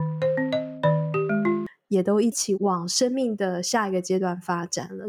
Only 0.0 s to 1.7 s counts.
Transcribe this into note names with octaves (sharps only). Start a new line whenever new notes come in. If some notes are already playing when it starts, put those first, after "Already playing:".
Already playing: D#3
C5
C4
D#5
D#3 D5
G4
G#3
F4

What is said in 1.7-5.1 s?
也都一起往生命的下一个阶段发展了。